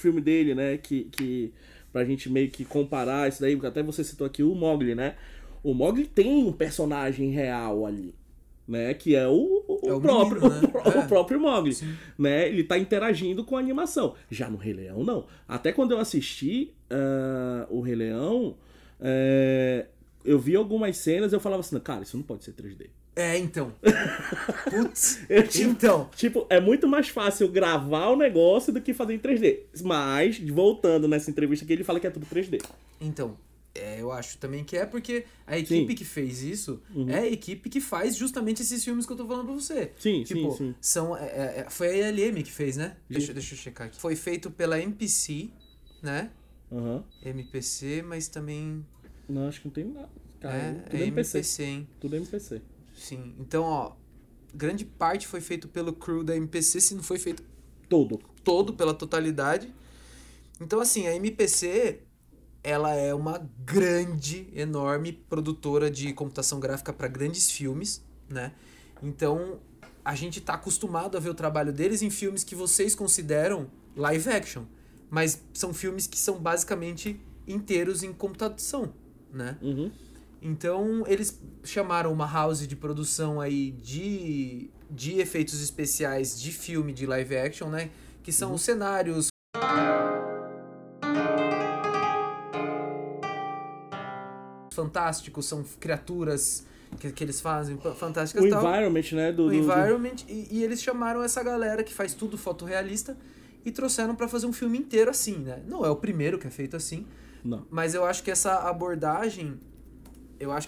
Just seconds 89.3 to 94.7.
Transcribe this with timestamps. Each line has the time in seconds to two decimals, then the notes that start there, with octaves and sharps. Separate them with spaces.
89.54 A#3
89.62 C4
89.69 D4
89.76 C3 F3 G#3 D#4
91.02 D4
91.14 D3 F3 G#3 D#4
91.38 C5
91.51 G4
91.60 G#4
91.84 G#4
91.94 G4
92.02 G#4
92.53 D3 F3 G#3
93.23 G4
93.92 C3 G3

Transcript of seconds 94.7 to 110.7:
fantásticos, são criaturas que, que eles fazem fa- fantásticas O tal. environment, né? Do, o do- do- environment. E, e eles chamaram essa galera que faz tudo fotorrealista e trouxeram pra fazer um filme inteiro assim, né? Não é o primeiro que é feito assim, Não. mas eu acho que essa abordagem. Eu acho